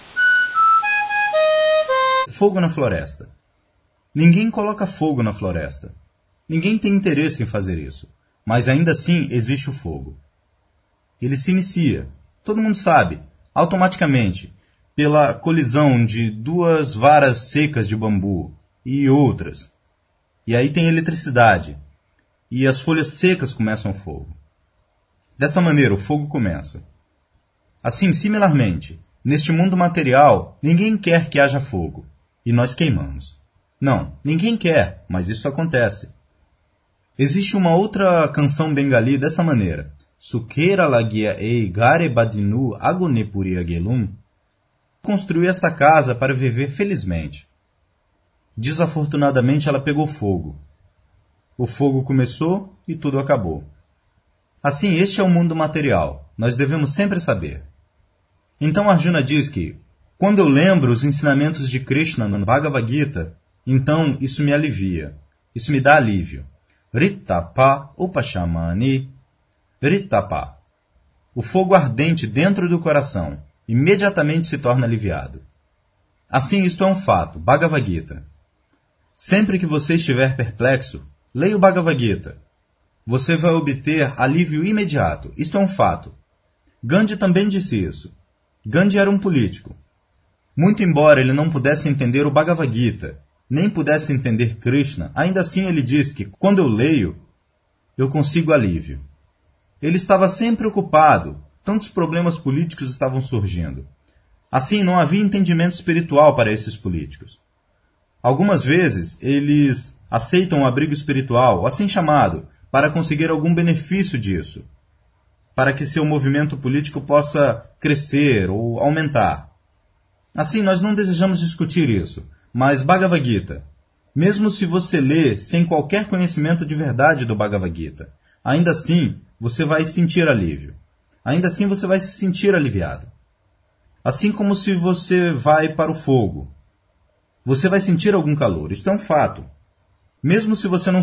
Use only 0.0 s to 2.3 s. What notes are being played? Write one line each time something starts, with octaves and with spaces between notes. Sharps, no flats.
F#6
E6
G#5
G#5
D#5
C5